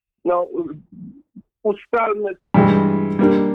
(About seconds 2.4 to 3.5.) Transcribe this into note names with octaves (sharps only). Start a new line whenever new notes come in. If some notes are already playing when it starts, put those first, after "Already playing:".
G2 E3 G#3
G3 A#3 D4